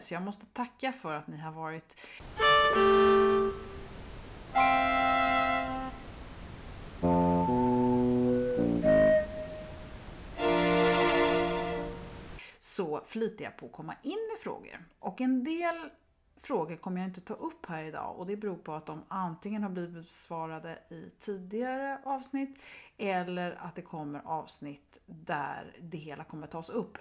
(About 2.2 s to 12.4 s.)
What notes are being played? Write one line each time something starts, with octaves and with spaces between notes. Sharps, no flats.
A4 D5
A3 G4
C4 E5 F5 G5 C6 D7
F2 A5
B2
B4
A#1
G#1 D#5
F3 D4 F4 A#4 E5 F5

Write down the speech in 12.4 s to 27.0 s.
så flitiga på att komma in med frågor. Och en del frågor kommer jag inte ta upp här idag och det beror på att de antingen har blivit besvarade i tidigare avsnitt eller att det kommer avsnitt där det hela kommer tas upp.